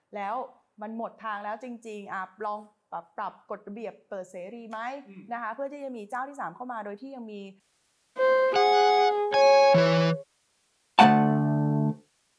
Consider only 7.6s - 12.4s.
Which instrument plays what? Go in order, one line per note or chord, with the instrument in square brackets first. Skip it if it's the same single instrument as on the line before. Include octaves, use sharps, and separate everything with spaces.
[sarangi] C5
[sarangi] G#4 [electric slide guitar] F#5
[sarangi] C#5 [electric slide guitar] G#5
[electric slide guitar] E3 B4
[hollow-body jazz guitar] D2 F#3 A3 F#5 A5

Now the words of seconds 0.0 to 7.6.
แล้วมันหมดทางแล้วจริงๆอะลอง ปรับปรับกฎระเบียบเปิดเสรีไหมอืมนะคะเพื่อที่จะมีเจ้าที่ 3 เข้ามาโดยที่ยังมี